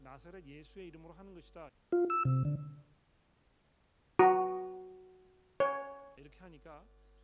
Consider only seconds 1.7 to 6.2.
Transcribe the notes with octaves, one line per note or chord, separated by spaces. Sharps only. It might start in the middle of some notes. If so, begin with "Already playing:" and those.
F4
E6
C3
D3
F#4
C#5